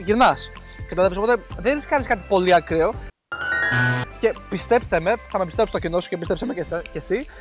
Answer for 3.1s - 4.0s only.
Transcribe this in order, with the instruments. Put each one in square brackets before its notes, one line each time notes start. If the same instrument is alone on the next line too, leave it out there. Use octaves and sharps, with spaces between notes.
[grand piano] F6
F#6
A#6
G#6
[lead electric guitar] B2 [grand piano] F#6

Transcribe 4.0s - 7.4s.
και πιστέψτε με, θα με πιστέψει το κοινό σου και πιστέψτε με και εσέ- και εσύ,